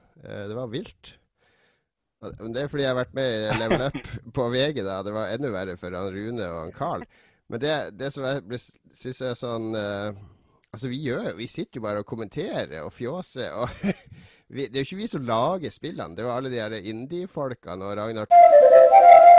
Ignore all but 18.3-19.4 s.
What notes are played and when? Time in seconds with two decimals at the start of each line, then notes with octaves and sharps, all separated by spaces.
18.31 F5
18.42 E5
18.52 D5
18.62 C5
18.71 E5
18.92 G5
19.01 F5
19.10 E5
19.20 F5